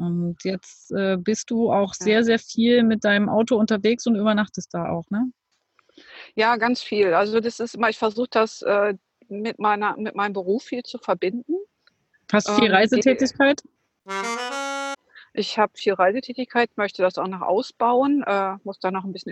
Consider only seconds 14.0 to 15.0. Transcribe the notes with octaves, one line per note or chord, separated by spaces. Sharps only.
G3
A#3
B3
C#4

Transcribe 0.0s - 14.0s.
Und jetzt äh, bist du auch sehr, sehr viel mit deinem Auto unterwegs und übernachtest da auch, ne? Ja, ganz viel. Also das ist immer, ich versuche das äh, mit meiner, mit meinem Beruf viel zu verbinden. Hast du viel ähm, Reisetätigkeit?